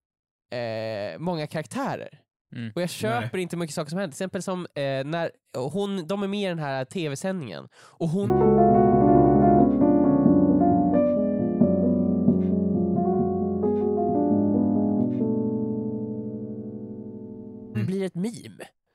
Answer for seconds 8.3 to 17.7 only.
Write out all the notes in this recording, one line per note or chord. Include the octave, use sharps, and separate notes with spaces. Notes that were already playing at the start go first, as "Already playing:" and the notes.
Already playing: C#2 F#4
G#3 A4
F4
B2
F#4
C#2 F4
D4
F4
C#2
F#4
G#3
F4
B3 C#4
F3 D4
D3 C#4
F#2 D4
B3
F4
F3
B3 D5
G#3
F3
F#2 D5
B3
G#3
F#2
G#3
F3
F#2 F4
F#4
F4
F#2
G#3
B3 G#4
F#4
G#3
F4
F3
D4
G#2
B3
G#3
B2
A3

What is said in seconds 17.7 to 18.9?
Mm. blir ett meme.